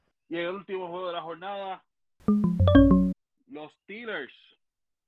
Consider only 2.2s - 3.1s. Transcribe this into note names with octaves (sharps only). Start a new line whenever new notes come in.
G#3
F3
F#2
D5
A1 C#4 C#5
F#3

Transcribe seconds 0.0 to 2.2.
Y el último juego de la jornada,